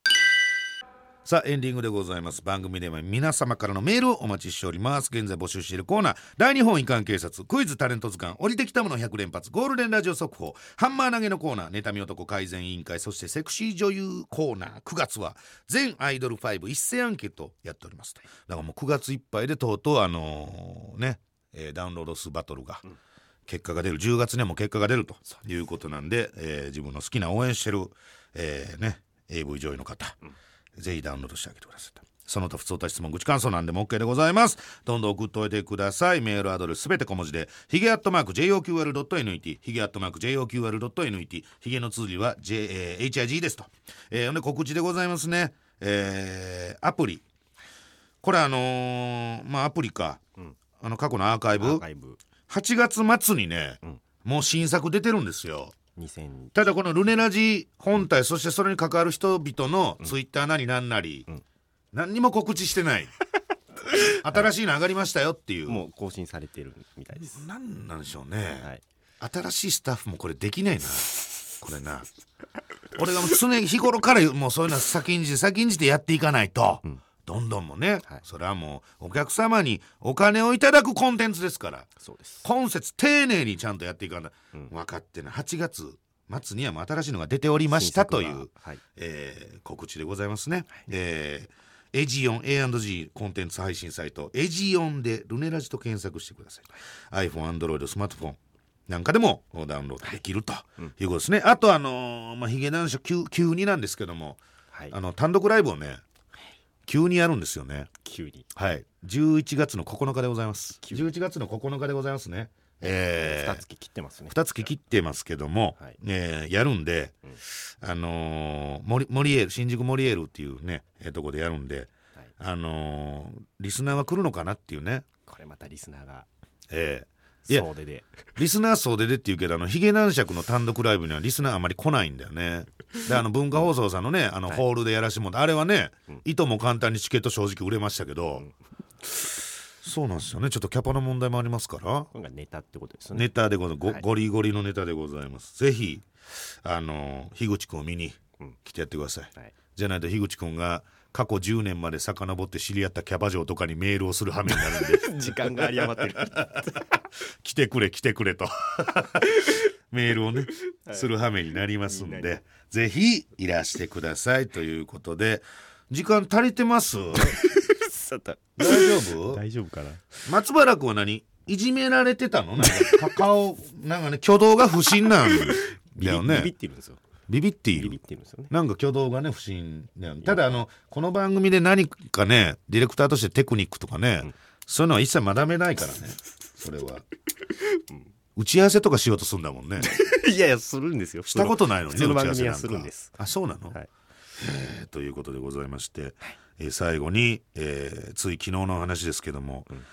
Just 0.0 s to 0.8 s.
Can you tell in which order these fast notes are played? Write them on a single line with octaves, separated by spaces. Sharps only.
G6 F#7 B6